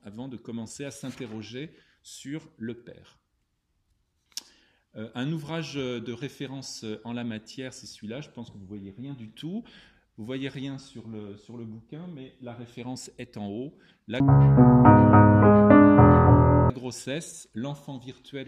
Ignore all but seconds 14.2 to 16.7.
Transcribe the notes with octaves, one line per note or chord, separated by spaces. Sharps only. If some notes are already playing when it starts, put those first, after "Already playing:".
Already playing: C#3
C#2
B2
G#2
G#2
G#3
D4
E1
E1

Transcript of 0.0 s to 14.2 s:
avant de commencer à s'interroger sur le père. Euh, un ouvrage de référence en la matière, c'est celui-là. Je pense que vous voyez rien du tout. Vous voyez rien sur le, sur le bouquin, mais la référence est en haut. La